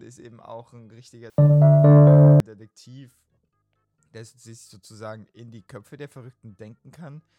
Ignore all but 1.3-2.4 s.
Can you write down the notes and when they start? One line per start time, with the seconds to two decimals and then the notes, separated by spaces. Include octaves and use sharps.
1.38 D3 D5
1.62 E5
1.84 D3 D5
2.07 C5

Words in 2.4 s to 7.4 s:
Detektiv, der sich sozusagen in die Köpfe der Verrückten denken kann,